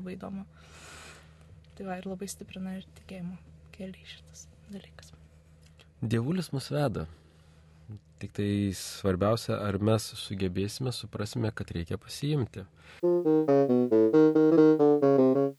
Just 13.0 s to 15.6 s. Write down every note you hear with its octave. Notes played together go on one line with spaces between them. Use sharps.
F3
D#3
C#3
B2
A2
D#3
D#3
E3
D#3
D3
C#3
C3
C#3